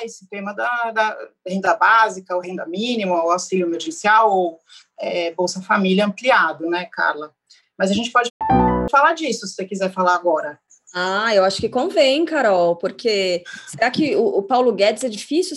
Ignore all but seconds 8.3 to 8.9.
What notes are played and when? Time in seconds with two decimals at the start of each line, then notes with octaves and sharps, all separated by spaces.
8.41 A5
8.49 B1 B2 F#3 B3 G5
8.59 A5
8.68 B5